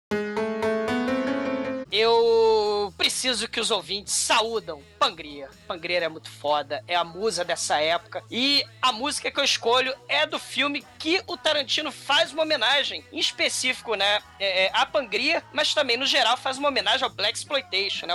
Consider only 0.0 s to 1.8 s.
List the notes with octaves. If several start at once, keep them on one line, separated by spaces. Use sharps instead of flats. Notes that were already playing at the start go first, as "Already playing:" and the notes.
G#3
A3
A3
B3
C4
C#4
C4
C4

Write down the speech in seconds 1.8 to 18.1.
Eu preciso que os ouvintes saúdam Pangria. Pangria é muito foda, é a musa dessa época. E a música que eu escolho é do filme que o Tarantino faz uma homenagem, em específico, né? É, é, a Pangria, mas também, no geral, faz uma homenagem ao Black Exploitation, né?